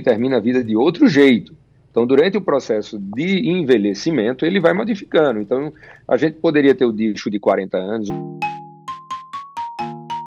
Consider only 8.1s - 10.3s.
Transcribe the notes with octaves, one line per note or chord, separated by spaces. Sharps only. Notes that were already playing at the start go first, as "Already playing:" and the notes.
Already playing: D#3 G3 C#4 F4 G5
G#5
C6
C6
C#6
A#5
D#3 A#3 F4 G#5
A#5